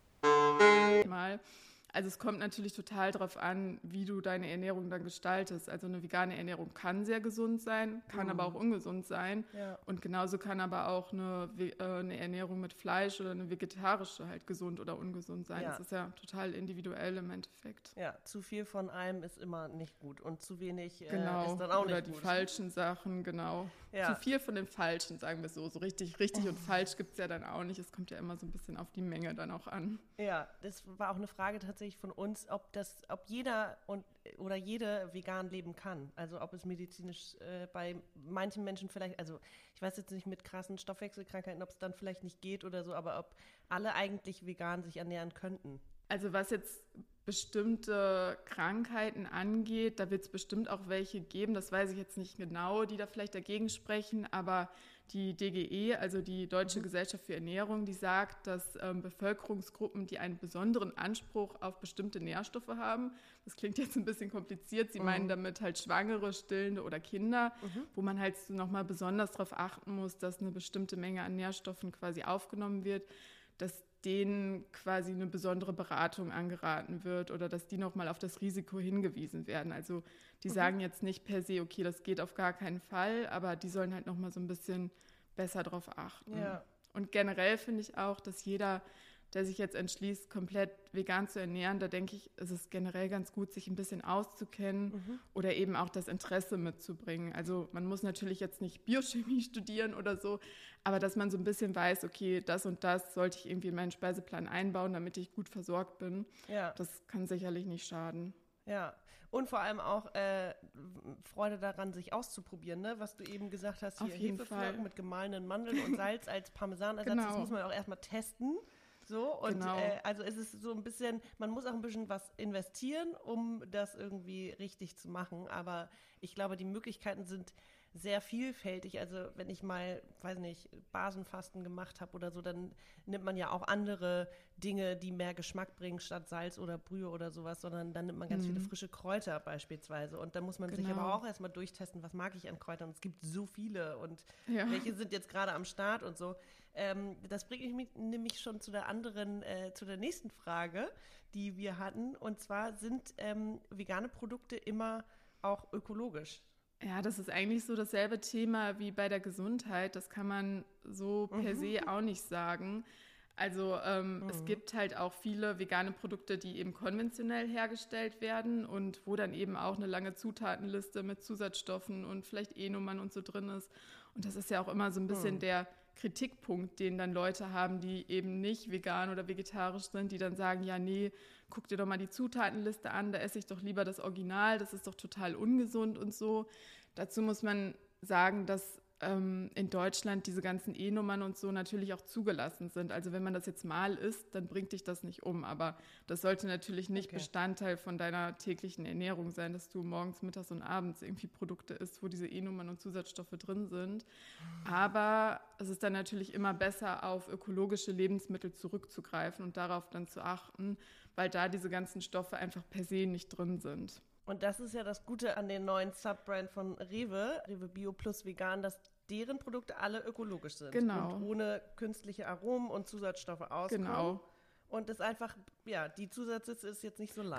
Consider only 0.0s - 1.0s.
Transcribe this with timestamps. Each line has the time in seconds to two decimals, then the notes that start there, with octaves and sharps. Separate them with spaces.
0.23 D3
0.59 G#3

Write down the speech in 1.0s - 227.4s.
ich mal. Also es kommt natürlich total darauf an, wie du deine Ernährung dann gestaltest. Also eine vegane Ernährung kann sehr gesund sein, kann mhm. aber auch ungesund sein. Ja. Und genauso kann aber auch eine, äh, eine, Ernährung mit Fleisch oder eine vegetarische halt gesund oder ungesund sein. Ja. Das ist ja total individuell im Endeffekt. Ja, zu viel von einem ist immer nicht gut und zu wenig äh, genau. ist dann auch oder nicht gut. Oder die falschen Sachen, genau. Ja. Zu viel von den Falschen, sagen wir so. So richtig, richtig und falsch gibt es ja dann auch nicht. Es kommt ja immer so ein bisschen auf die Menge dann auch an. Ja, das war auch eine Frage tatsächlich tatsächlich von uns, ob das, ob jeder und oder jede vegan leben kann. Also ob es medizinisch äh, bei manchen Menschen vielleicht, also ich weiß jetzt nicht mit krassen Stoffwechselkrankheiten, ob es dann vielleicht nicht geht oder so, aber ob alle eigentlich vegan sich ernähren könnten. Also was jetzt bestimmte Krankheiten angeht, da wird es bestimmt auch welche geben, das weiß ich jetzt nicht genau, die da vielleicht dagegen sprechen, aber die DGE, also die Deutsche mhm. Gesellschaft für Ernährung, die sagt, dass ähm, Bevölkerungsgruppen, die einen besonderen Anspruch auf bestimmte Nährstoffe haben, das klingt jetzt ein bisschen kompliziert, sie mhm. meinen damit halt Schwangere, Stillende oder Kinder, mhm. wo man halt nochmal besonders darauf achten muss, dass eine bestimmte Menge an Nährstoffen quasi aufgenommen wird, dass denen quasi eine besondere Beratung angeraten wird oder dass die nochmal auf das Risiko hingewiesen werden. Also die mhm. sagen jetzt nicht per se, okay, das geht auf gar keinen Fall, aber die sollen halt nochmal so ein bisschen besser drauf achten. Ja. Und generell finde ich auch, dass jeder der sich jetzt entschließt, komplett vegan zu ernähren, da denke ich, ist es generell ganz gut, sich ein bisschen auszukennen mhm. oder eben auch das Interesse mitzubringen. Also man muss natürlich jetzt nicht Biochemie studieren oder so, aber dass man so ein bisschen weiß, okay, das und das sollte ich irgendwie in meinen Speiseplan einbauen, damit ich gut versorgt bin. Ja. Das kann sicherlich nicht schaden. Ja, und vor allem auch äh, Freude daran, sich auszuprobieren, ne? Was du eben gesagt hast, hier Hefeflocken mit gemahlenen Mandeln und Salz als Parmesanersatz, Genau. das muss man auch erstmal testen. So, und Genau. äh, also es ist so ein bisschen, man muss auch ein bisschen was investieren, um das irgendwie richtig zu machen. Aber ich glaube, die Möglichkeiten sind sehr vielfältig. Also wenn ich mal, weiß nicht, Basenfasten gemacht habe oder so, dann nimmt man ja auch andere Dinge, die mehr Geschmack bringen, statt Salz oder Brühe oder sowas, sondern dann nimmt man ganz viele frische Kräuter beispielsweise. Und dann muss man sich Mhm. Genau. aber auch erstmal durchtesten, was mag ich an Kräutern. Es gibt so viele und Ja. welche sind jetzt gerade am Start und so. Ähm, das bringt mich nämlich schon zu der anderen, äh, zu der nächsten Frage, die wir hatten. Und zwar sind ähm, vegane Produkte immer auch ökologisch? Ja, das ist eigentlich so dasselbe Thema wie bei der Gesundheit. Das kann man so per se auch nicht sagen. Also ähm, es gibt halt auch viele vegane Produkte, die eben konventionell hergestellt werden und wo dann eben auch eine lange Zutatenliste mit Zusatzstoffen und vielleicht E-Nummern und so drin ist. Und das ist ja auch immer so ein bisschen der Kritikpunkt, den dann Leute haben, die eben nicht vegan oder vegetarisch sind, die dann sagen, ja, nee, guck dir doch mal die Zutatenliste an, da esse ich doch lieber das Original, das ist doch total ungesund und so. Dazu muss man sagen, dass ähm, in Deutschland diese ganzen E-Nummern und so natürlich auch zugelassen sind. Also wenn man das jetzt mal isst, dann bringt dich das nicht um. Aber das sollte natürlich nicht Okay. Bestandteil von deiner täglichen Ernährung sein, dass du morgens, mittags und abends irgendwie Produkte isst, wo diese E-Nummern und Zusatzstoffe drin sind. Aber es ist dann natürlich immer besser, auf ökologische Lebensmittel zurückzugreifen und darauf dann zu achten, weil da diese ganzen Stoffe einfach per se nicht drin sind. Und das ist ja das Gute an den neuen Subbrand von Rewe, Rewe Bio Plus Vegan, dass deren Produkte alle ökologisch sind. Genau. Und ohne künstliche Aromen und Zusatzstoffe auskommen. Genau. Und das einfach, ja, die Zusatzliste ist jetzt nicht so lang.